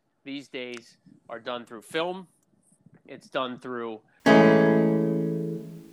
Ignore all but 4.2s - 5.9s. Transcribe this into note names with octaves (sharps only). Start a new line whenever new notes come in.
E3 G#3 A3 C#4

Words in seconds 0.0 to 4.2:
these days are done through film. It's done through